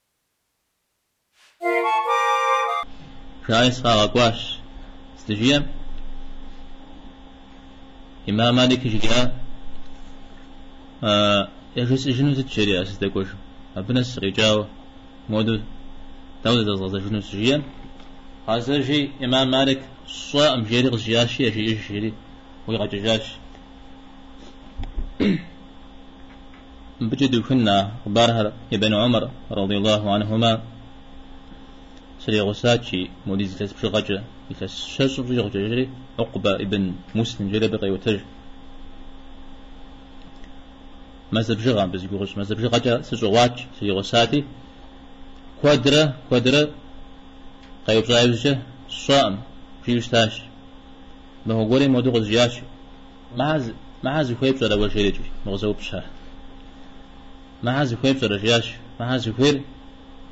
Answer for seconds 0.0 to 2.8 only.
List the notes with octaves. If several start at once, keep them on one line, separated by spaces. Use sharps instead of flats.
F4 A#4 E5 F5
A5 C#6
A#4 C5 G#5 D6
F5 D6 D#6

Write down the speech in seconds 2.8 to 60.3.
جارم سقا أقواش استجيام إمام مالك جاء آه يجلس جنو تتشري أساس دكوش أبنس غيجاو مودو دولة زغزة جنو تجيام هذا شيء إمام مالك صائم جيري غزياشي شيء جيري ويغجاش بجد كنا بارها ابن عمر رضي الله عنهما سري غساتشي موديز تسبش غجا يتسشس في غجا عقبة ابن مسلم جري بقي وتج مذهب جغام بس يقولش مذهب جغا سجواتش سري غساتي كوادرة كوادرة قيوب زايوجة صائم في يستاش ما هو قولي مودو غزياش ما عز ما عز خويب زرا وشيريجي مغزو بشاه ما عز خويب زرا جياش ما عز خوير